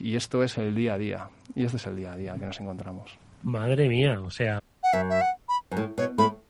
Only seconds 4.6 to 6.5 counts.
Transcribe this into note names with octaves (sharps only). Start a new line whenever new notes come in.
F#5
F#2 E5
E5
F#5
B5
F#2
A2
B2 C#5
A2 A3 B5